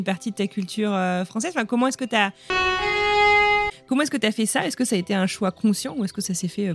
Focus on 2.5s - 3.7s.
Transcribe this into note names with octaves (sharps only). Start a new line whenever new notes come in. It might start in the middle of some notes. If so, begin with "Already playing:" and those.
Already playing: F#4
G#4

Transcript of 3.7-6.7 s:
comment est-ce que tu as fait ça? Est-ce que ça a été un choix conscient ou est-ce que ça s'est fait euh,